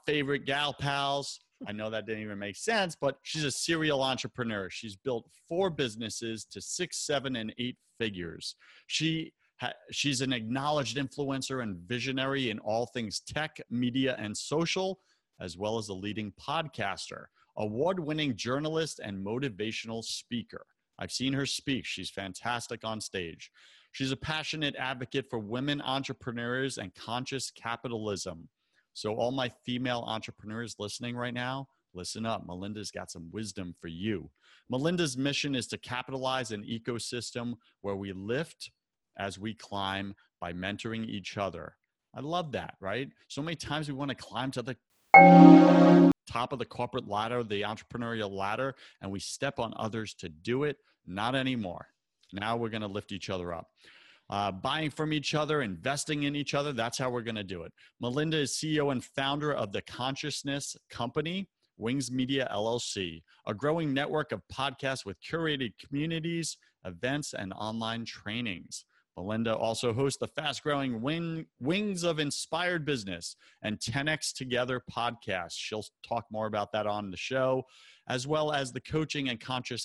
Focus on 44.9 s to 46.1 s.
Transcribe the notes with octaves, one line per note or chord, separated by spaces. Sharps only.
F3 C#4 D#4 C#5 G5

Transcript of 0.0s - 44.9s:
favorite gal pals. I know that didn't even make sense, but she's a serial entrepreneur. She's built four businesses to six, seven, and eight figures. She she's an acknowledged influencer and visionary in all things tech, media, and social, as well as a leading podcaster, award-winning journalist, and motivational speaker. I've seen her speak. She's fantastic on stage. She's a passionate advocate for women entrepreneurs and conscious capitalism. So, all my female entrepreneurs listening right now, listen up. Melinda's got some wisdom for you. Melinda's mission is to capitalize an ecosystem where we lift as we climb by mentoring each other. I love that, right? So many times we want to climb to the